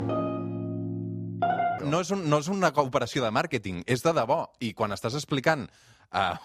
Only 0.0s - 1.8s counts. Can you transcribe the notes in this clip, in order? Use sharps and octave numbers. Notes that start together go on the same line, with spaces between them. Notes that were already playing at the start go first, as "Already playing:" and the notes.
Already playing: A2 F3 A#3 C#4
D#5
F5
F#5
F5